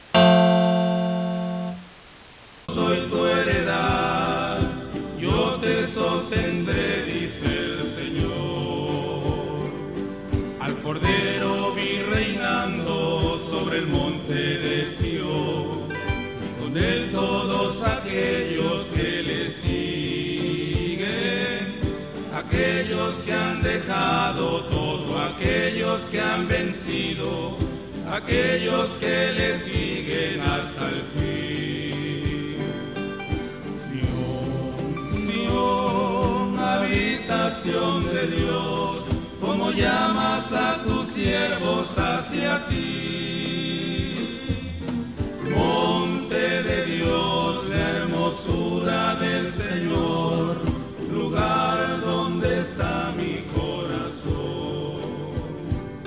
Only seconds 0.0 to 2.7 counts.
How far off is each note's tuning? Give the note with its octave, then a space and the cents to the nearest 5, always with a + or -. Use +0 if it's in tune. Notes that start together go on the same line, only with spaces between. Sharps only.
F3 +30 A3 +0 G5 +0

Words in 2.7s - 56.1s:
soy tu heredad, yo te sostendré, dice el Señor. Al Cordero vi reinando sobre el monte de Sion él todos aquellos que le siguen, aquellos que han dejado todo, aquellos que han vencido, aquellos que le siguen hasta el fin. Sion, Sion, habitación de Dios, como llamas a tus siervos hacia ti. hermosura del Señor, lugar donde está mi corazón.